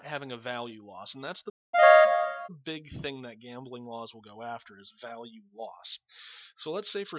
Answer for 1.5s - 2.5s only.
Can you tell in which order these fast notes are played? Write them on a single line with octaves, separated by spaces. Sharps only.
F5 D#5 C#5